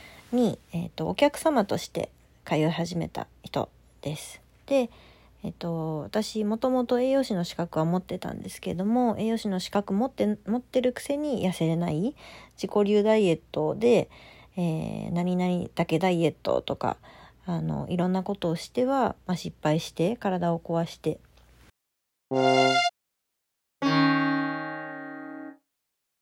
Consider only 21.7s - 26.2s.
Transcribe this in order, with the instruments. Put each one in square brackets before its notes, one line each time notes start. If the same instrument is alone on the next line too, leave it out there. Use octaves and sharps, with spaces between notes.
[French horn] C3 [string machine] F5
[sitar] D#3 C#4